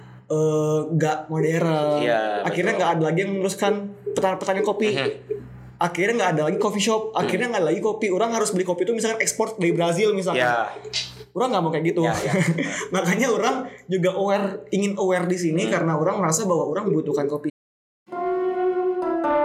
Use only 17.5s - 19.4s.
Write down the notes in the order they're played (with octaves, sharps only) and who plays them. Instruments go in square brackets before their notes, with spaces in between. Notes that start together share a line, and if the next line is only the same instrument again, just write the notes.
[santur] F4 [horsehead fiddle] F#4
[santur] E4
D4